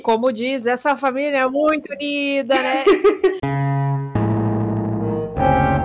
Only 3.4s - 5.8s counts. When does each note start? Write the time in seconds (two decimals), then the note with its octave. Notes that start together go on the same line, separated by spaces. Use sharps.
3.43 C#3
4.15 A#1 A2 G#3
4.95 D#3
5.37 F#1 D2 C4 C#4 G4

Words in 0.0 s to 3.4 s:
Como diz, essa família é muito unida, né?